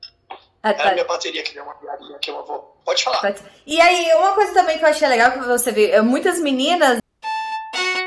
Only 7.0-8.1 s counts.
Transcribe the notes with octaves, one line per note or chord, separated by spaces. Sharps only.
A5
F#4 F#5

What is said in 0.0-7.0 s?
Ah, tá. É a minha bateria que deu uma piadinha que eu vou. Pode falar. Pode. E aí, uma coisa também que eu achei legal que você vê, é muitas meninas,